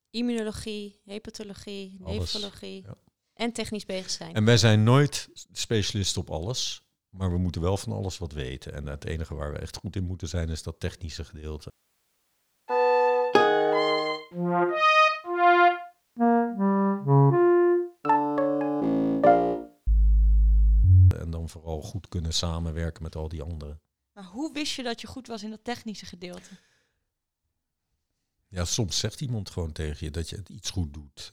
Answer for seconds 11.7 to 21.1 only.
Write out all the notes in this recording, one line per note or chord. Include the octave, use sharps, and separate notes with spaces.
B3 A5
D#3 G#4 F#5
C6
F3
D#5
F4
A#3
G3
C#3
F4
D3 A5 E6
C#5
G#5
A1
A#1 D5 F5
G#1
F#2